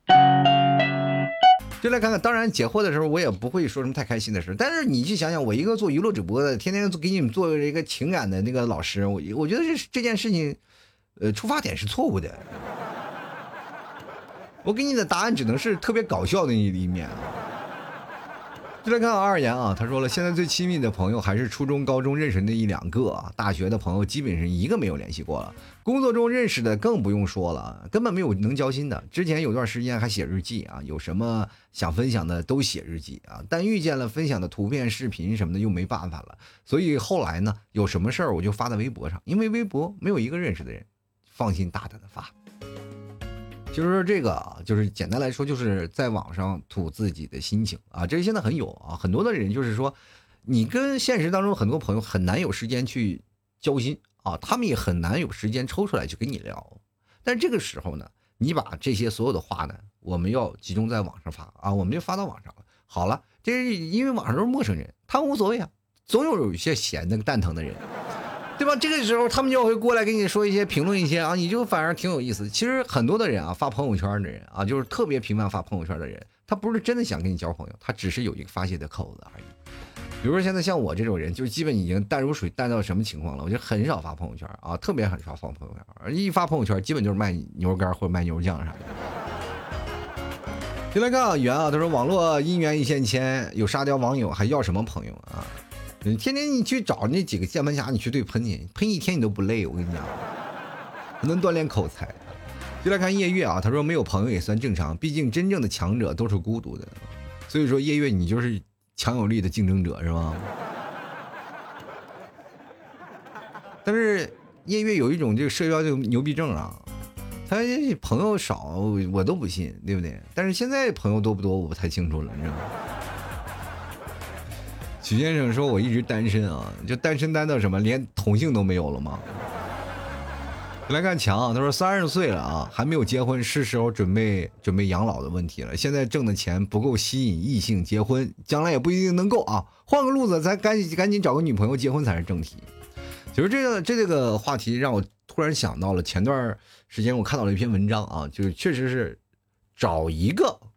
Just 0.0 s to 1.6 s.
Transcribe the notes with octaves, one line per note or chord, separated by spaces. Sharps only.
C#3 F#3 F#5
F5
E5
F#5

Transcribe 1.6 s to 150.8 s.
就来看看，当然解惑的时候我也不会说什么太开心的事，但是你去想想，我一个做娱乐直播的，天天给你们做一个情感的那个老师，我我觉得这这件事情，呃，出发点是错误的。我给你的答案只能是特别搞笑的一一面。就来看二言啊，他说了，现在最亲密的朋友还是初中、高中认识那一两个，大学的朋友基本上一个没有联系过了，工作中认识的更不用说了，根本没有能交心的。之前有段时间还写日记啊，有什么想分享的都写日记啊，但遇见了分享的图片、视频什么的又没办法了，所以后来呢，有什么事儿我就发在微博上，因为微博没有一个认识的人，放心大胆的发。就是说这个，就是简单来说，就是在网上吐自己的心情啊。这现在很有啊，很多的人就是说，你跟现实当中很多朋友很难有时间去交心啊，他们也很难有时间抽出来去跟你聊。但这个时候呢，你把这些所有的话呢，我们要集中在网上发啊，我们就发到网上了。好了，这是因为网上都是陌生人，他们无所谓啊，总有有一些闲的蛋疼的人。对吧？这个时候他们就会过来跟你说一些评论一些啊，你就反而挺有意思。其实很多的人啊，发朋友圈的人啊，就是特别频繁发朋友圈的人，他不是真的想跟你交朋友，他只是有一个发泄的口子而已。比如说现在像我这种人，就基本已经淡如水，淡到什么情况了？我就很少发朋友圈啊，特别很少发朋友圈，一发朋友圈基本就是卖牛肉干或者卖牛肉酱啥的。就来看啊，圆啊，他说网络姻缘一线牵，有沙雕网友还要什么朋友啊？你天天你去找那几个键盘侠，你去对喷去，喷一天你都不累。我跟你讲，能锻炼口才。就来看夜月啊，他说没有朋友也算正常，毕竟真正的强者都是孤独的。所以说夜月你就是强有力的竞争者是吧？但是夜月有一种这个社交就牛逼症啊，他朋友少我都不信，对不对？但是现在朋友多不多我不太清楚了，你知道吗？许先生说：“我一直单身啊，就单身单到什么，连同性都没有了吗？”来看强，他说三十岁了啊，还没有结婚，是时候准备准备养老的问题了。现在挣的钱不够吸引异性结婚，将来也不一定能够啊。换个路子，咱赶紧赶紧找个女朋友结婚才是正题。其实这个这个话题让我突然想到了前段时间我看到了一篇文章啊，就是确实是找一个